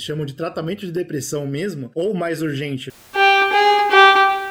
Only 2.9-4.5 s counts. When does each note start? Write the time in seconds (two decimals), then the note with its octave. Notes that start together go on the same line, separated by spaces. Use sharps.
3.15 G4
3.53 G#4
3.91 G4